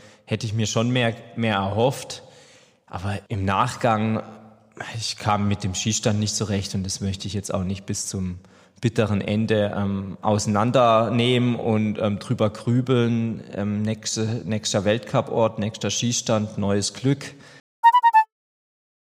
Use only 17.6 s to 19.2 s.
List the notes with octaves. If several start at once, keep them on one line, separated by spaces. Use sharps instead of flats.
A#5
B5
A#5
A5